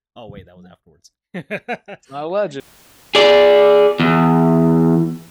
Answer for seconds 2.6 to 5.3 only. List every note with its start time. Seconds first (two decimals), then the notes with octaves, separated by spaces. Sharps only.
3.15 G#4 D5
4.00 E2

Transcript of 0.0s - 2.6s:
Oh wait, that was afterwards. alleged.